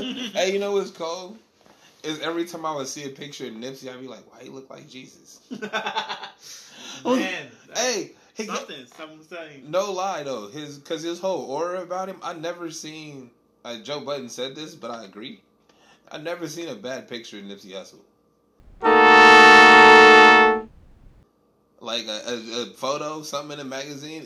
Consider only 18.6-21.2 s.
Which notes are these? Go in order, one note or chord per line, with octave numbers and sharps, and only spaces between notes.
A3 A#3 D#4 F#4 A4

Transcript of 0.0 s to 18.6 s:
hey, you know what's cold? Is every time I would see a picture of Nipsey, I'd be like, why he look like Jesus? Man, Hey, he something, something no lie though, his because his whole aura about him, I never seen. Uh, Joe Budden said this, but I agree. I never seen a bad picture of Nipsey Hussle.